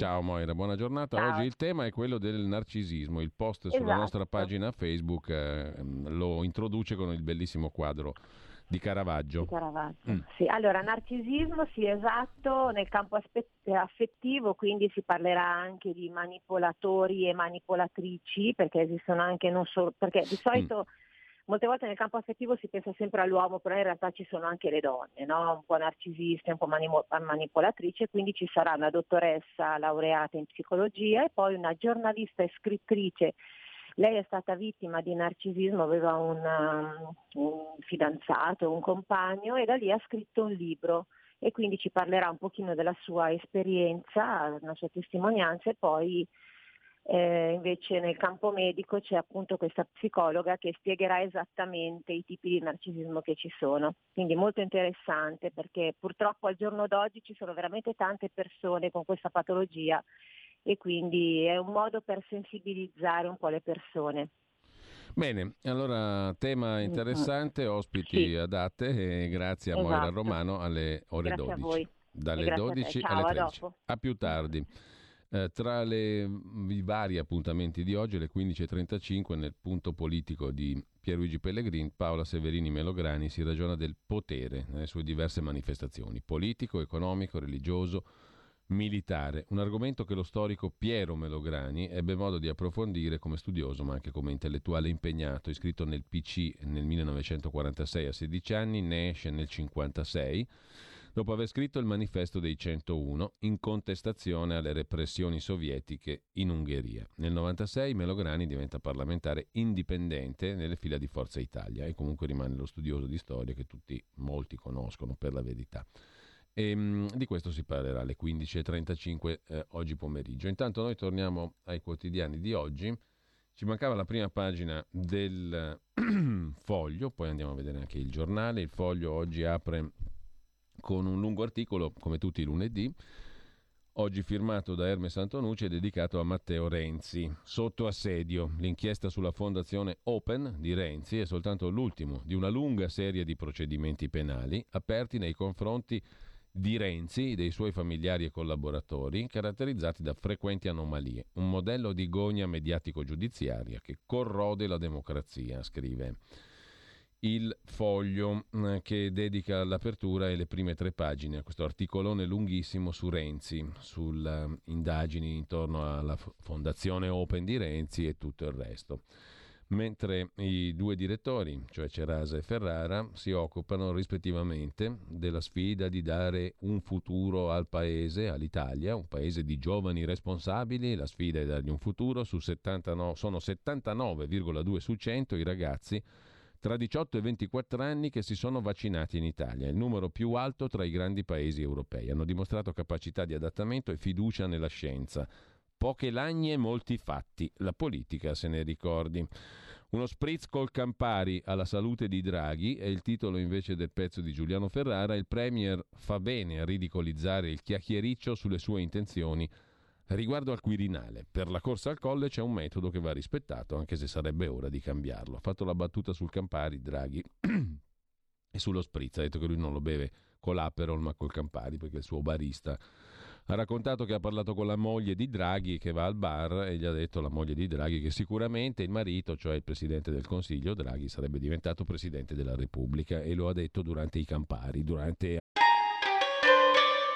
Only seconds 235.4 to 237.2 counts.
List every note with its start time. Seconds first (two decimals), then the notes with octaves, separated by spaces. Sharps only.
235.56 G#4 A#5
236.02 G4 G#4
236.21 C#5
236.43 D4 B4 C5
236.74 C#5 D5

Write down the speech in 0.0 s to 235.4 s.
Ciao Moira, buona giornata. Ciao. Oggi il tema è quello del narcisismo. Il post sulla Esatto. nostra pagina Facebook eh, lo introduce con il bellissimo quadro di Caravaggio. Di Caravaggio. Mm. Sì, allora, narcisismo, sì, esatto, nel campo aspe- affettivo, quindi si parlerà anche di manipolatori e manipolatrici, perché esistono anche non solo, perché di solito molte volte nel campo affettivo si pensa sempre all'uomo, però in realtà ci sono anche le donne, no? un po' narcisiste, un po' manimo- manipolatrice, quindi ci sarà una dottoressa laureata in psicologia e poi una giornalista e scrittrice lei è stata vittima di narcisismo, aveva un, um, un fidanzato, un compagno e da lì ha scritto un libro e quindi ci parlerà un pochino della sua esperienza, della sua testimonianza e poi eh, invece nel campo medico c'è appunto questa psicologa che spiegherà esattamente i tipi di narcisismo che ci sono. Quindi molto interessante perché purtroppo al giorno d'oggi ci sono veramente tante persone con questa patologia e quindi è un modo per sensibilizzare un po' le persone. Bene, allora tema interessante, ospiti sì. adatte e grazie a esatto. Moira Romano alle ore grazie 12. Dalle 12 Ciao, alle 13. A, a più tardi. Eh, tra le, i vari appuntamenti di oggi, alle 15.35, nel punto politico di Pierluigi Pellegrini, Paola Severini Melograni si ragiona del potere nelle sue diverse manifestazioni, politico, economico, religioso, militare, un argomento che lo storico Piero Melograni ebbe modo di approfondire come studioso ma anche come intellettuale impegnato, iscritto nel PC nel 1946 a 16 anni, ne esce nel 1956 dopo aver scritto il manifesto dei 101 in contestazione alle repressioni sovietiche in Ungheria. Nel 1996 Melograni diventa parlamentare indipendente nelle fila di Forza Italia e comunque rimane lo studioso di storia che tutti, molti conoscono per la verità. E, ehm, di questo si parlerà alle 15.35 eh, oggi pomeriggio. Intanto noi torniamo ai quotidiani di oggi. Ci mancava la prima pagina del foglio, poi andiamo a vedere anche il giornale. Il foglio oggi apre con un lungo articolo, come tutti i lunedì, oggi firmato da Erme Santonucci e dedicato a Matteo Renzi. Sotto assedio, l'inchiesta sulla fondazione Open di Renzi è soltanto l'ultimo di una lunga serie di procedimenti penali aperti nei confronti di Renzi, dei suoi familiari e collaboratori, caratterizzati da frequenti anomalie. Un modello di gogna mediatico-giudiziaria che corrode la democrazia, scrive il foglio eh, che dedica l'apertura e le prime tre pagine a questo articolone lunghissimo su Renzi, sulle indagini intorno alla fondazione Open di Renzi e tutto il resto. Mentre i due direttori, cioè Cerasa e Ferrara, si occupano rispettivamente della sfida di dare un futuro al paese, all'Italia, un paese di giovani responsabili, la sfida è dargli un futuro, su 79, sono 79,2 su 100 i ragazzi tra 18 e 24 anni che si sono vaccinati in Italia, il numero più alto tra i grandi paesi europei. Hanno dimostrato capacità di adattamento e fiducia nella scienza. Poche lagne e molti fatti, la politica se ne ricordi. Uno spritz col Campari alla salute di Draghi è il titolo invece del pezzo di Giuliano Ferrara. Il Premier fa bene a ridicolizzare il chiacchiericcio sulle sue intenzioni Riguardo al Quirinale, per la corsa al colle c'è un metodo che va rispettato, anche se sarebbe ora di cambiarlo. Ha fatto la battuta sul Campari, Draghi, e sullo spritz. Ha detto che lui non lo beve con l'Aperol ma col Campari, perché il suo barista ha raccontato che ha parlato con la moglie di Draghi che va al bar e gli ha detto la moglie di Draghi che sicuramente il marito, cioè il presidente del Consiglio, Draghi, sarebbe diventato presidente della Repubblica e lo ha detto durante i Campari, durante